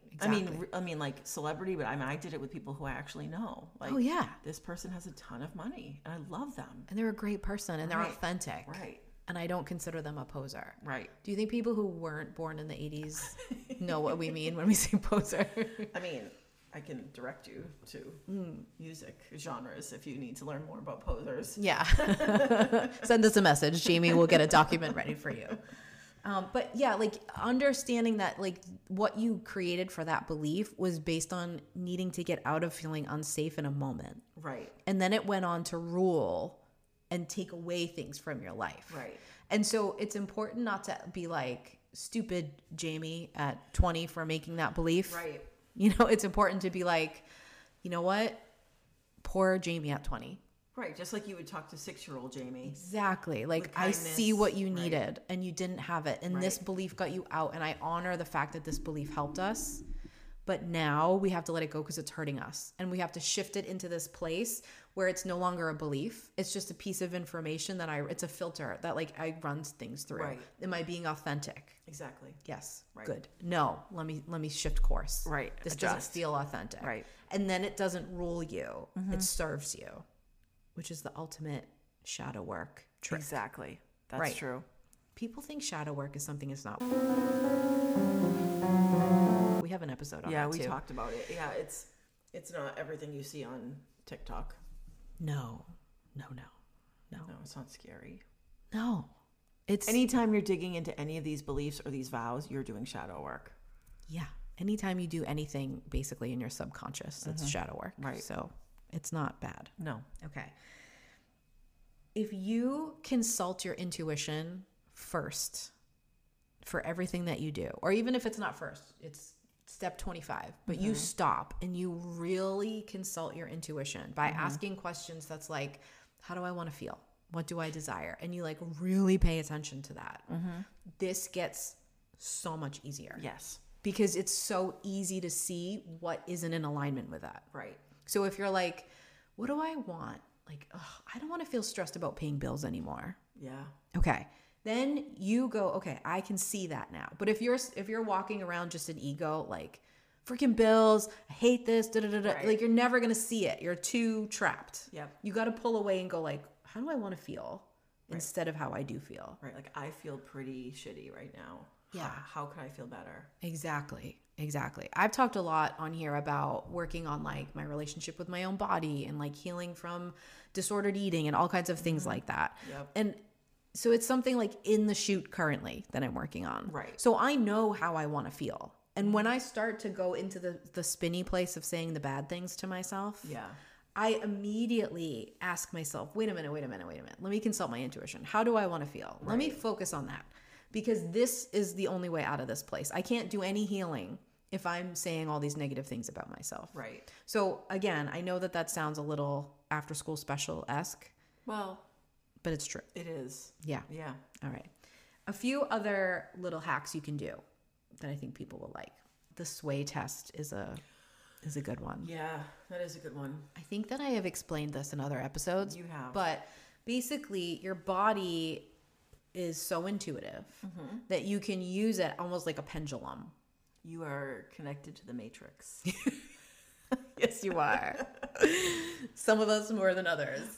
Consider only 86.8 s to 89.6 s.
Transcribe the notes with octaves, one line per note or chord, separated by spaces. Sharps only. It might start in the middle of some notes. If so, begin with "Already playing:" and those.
Already playing: B3
C4
B3
C4
C#4
G3
F3
F#3
F3
F#3
A3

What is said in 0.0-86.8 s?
Exactly. I mean, I mean, like celebrity, but I mean, I did it with people who I actually know. Like, Oh, yeah. this person has a ton of money, and I love them. and they're a great person and they're authentic. Right. And I don't consider them a poser. Right. Do you think people who weren't born in the 80s know what we mean when we say poser? I mean, I can direct you to Hmm. music genres if you need to learn more about posers. Yeah. Send us a message. Jamie will get a document ready for you. Um, but yeah, like understanding that like what you created for that belief was based on needing to get out of feeling unsafe in a moment. Right. And then it went on to rule and take away things from your life. Right. And so it's important not to be like stupid Jamie at 20 for making that belief. Right. You know, it's important to be like, you know what? Poor Jamie at 20. Right. Just like you would talk to six year old Jamie. Exactly. Like I see what you needed and you didn't have it. And this belief got you out. And I honor the fact that this belief helped us. But now we have to let it go because it's hurting us. And we have to shift it into this place where it's no longer a belief. It's just a piece of information that I, it's a filter that like I run things through. Right. Am I being authentic? Exactly. Yes. Right. Good. No, let me, let me shift course. Right. This Adjust. doesn't feel authentic. Right. And then it doesn't rule you. It mm-hmm. serves you, which is the ultimate shadow work trick. Exactly. That's Right. true. People think shadow work is something it's not.